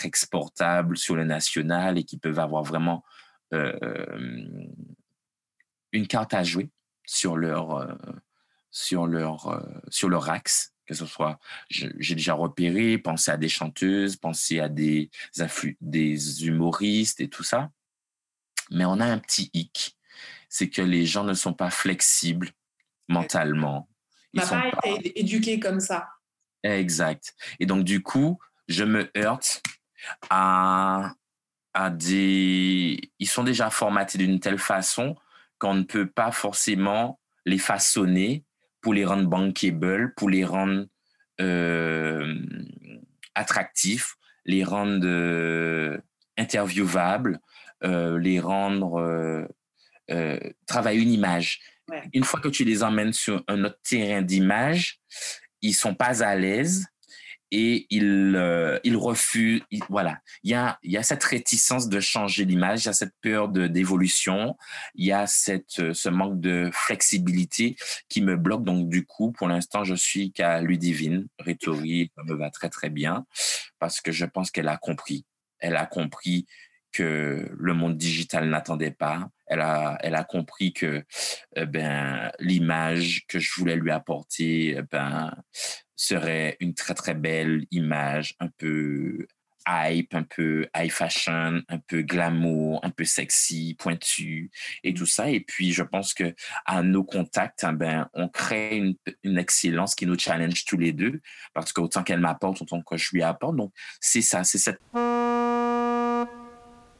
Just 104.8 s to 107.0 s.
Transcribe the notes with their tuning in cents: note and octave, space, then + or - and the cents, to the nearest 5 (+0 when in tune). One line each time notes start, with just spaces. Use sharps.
A#3 +45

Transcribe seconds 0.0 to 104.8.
exportables sur le national et qui peuvent avoir vraiment euh, une carte à jouer sur leur, euh, sur leur, sur leur axe Que ce soit, j'ai déjà repéré, pensé à des chanteuses, pensé à des, des humoristes et tout ça. Mais on a un petit hic. C'est que les gens ne sont pas flexibles mentalement. Ils n'ont pas, pas été éduqués comme ça. Exact. Et donc, du coup, je me heurte à, à des... Ils sont déjà formatés d'une telle façon qu'on ne peut pas forcément les façonner pour les rendre bankable, pour les rendre euh, attractifs, les rendre euh, interviewables, euh, les rendre travailler une image. Une fois que tu les emmènes sur un autre terrain d'image, ils sont pas à l'aise et ils, euh, ils refusent. voilà, il y a, y a cette réticence de changer l'image, il y a cette peur d'évolution, il y a cette, euh, ce manque de flexibilité qui me bloque. Donc du coup, pour l'instant, je suis qu'à Ludivine. Rhétorique me va très très bien parce que je pense qu'elle a compris. Elle a compris que le monde digital n'attendait pas. Elle a, elle a compris que euh, ben l'image que je voulais lui apporter euh, ben serait une très très belle image, un peu hype, un peu high fashion, un peu glamour, un peu sexy, pointu et tout ça. Et puis, je pense que à nos contacts, hein, ben, on crée une, une, excellence qui nous challenge tous les deux parce qu'autant qu'elle m'apporte, autant que je lui apporte. Donc, c'est ça, c'est cette